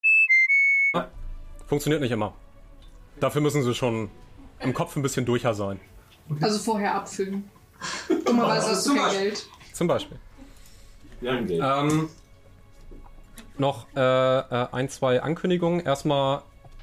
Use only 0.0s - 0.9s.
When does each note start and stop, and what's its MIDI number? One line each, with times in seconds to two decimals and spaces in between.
0.04 0.27 100
0.29 0.45 96
0.48 0.90 97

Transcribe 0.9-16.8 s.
Ja. funktioniert nicht immer. Dafür müssen sie schon im Kopf ein bisschen durcher sein. Also vorher abfüllen. Dummerweise hast du Zum kein Beispiel. Geld. Zum Beispiel. Wir haben Geld. Ähm, noch äh, äh, ein, zwei Ankündigungen. Erstmal